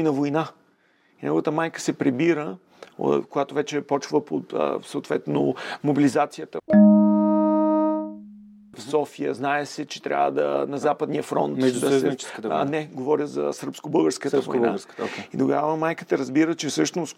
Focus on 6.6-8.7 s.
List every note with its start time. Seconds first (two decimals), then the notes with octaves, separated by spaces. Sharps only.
6.70 G#3 D#4 D#5